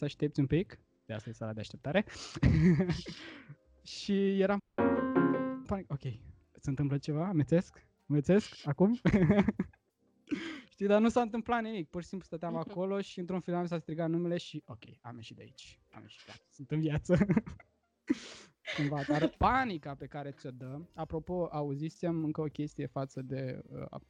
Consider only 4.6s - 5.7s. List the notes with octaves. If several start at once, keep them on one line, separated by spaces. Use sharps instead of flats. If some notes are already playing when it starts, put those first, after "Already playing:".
F2 A#3 C#4
C4
C#3 F3 C4
C4